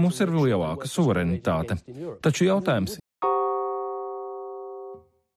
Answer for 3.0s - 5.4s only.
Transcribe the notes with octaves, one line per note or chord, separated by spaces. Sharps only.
G4 C5 F#5 A#5 C#6 D#6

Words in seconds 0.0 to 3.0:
mums ir lielāka suverenitāte. Taču jautājums